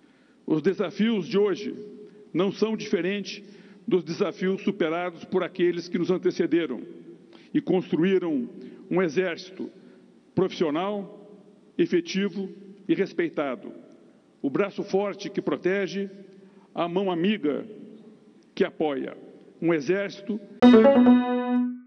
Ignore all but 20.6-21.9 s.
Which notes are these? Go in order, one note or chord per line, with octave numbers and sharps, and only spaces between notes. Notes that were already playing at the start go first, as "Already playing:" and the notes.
B3
A3
C#4
B3
B3